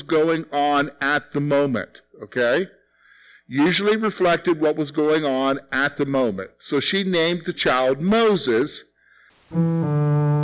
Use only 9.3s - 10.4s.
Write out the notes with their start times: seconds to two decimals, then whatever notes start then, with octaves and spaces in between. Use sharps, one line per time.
9.53 E3
9.82 D3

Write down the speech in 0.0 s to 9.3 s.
going on at the moment. Okay? usually reflected what was going on at the moment. So she named the child Moses